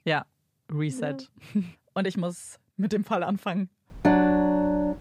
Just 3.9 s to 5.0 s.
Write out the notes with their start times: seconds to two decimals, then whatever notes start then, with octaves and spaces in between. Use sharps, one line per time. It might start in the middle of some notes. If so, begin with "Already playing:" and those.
4.05 F#3 D4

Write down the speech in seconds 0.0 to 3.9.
Ja, Reset. Und ich muss mit dem Fall anfangen.